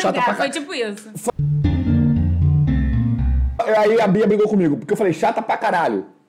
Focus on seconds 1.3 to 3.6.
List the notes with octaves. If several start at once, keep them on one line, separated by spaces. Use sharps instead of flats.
D3
F2 D4
C4
D3 A#3 D4
F2
D3
C2 A3 C4
A#2
C2